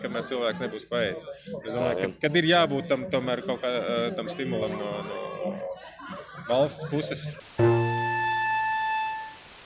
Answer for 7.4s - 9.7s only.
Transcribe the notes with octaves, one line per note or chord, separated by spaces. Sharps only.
A#2 A5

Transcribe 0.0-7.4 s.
kamēr cilvēks nebūs paēdis. Es domāju, ka, kad ir jābūt tam, tomēr kaut kādam tam stimulam no, no valsts puses,